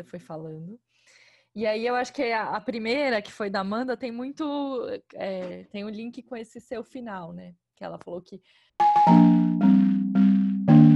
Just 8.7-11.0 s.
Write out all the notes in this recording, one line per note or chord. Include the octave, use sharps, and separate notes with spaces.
G#5
G#5
F3 A#3 D4 A#5
G3 C4
G3 C4
D#3 A#3 D4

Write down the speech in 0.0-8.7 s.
foi falando. E aí eu acho que a, a primeira, que foi da Amanda, tem muito. É, tem um link com esse seu final, né? Que ela falou que